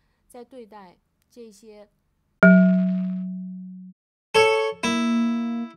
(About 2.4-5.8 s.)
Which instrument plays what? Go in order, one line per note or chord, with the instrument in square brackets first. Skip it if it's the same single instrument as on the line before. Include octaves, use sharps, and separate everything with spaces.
[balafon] F#3
[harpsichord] A4 C#5
[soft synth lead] A#3 [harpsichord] E4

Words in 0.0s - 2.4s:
在对待这些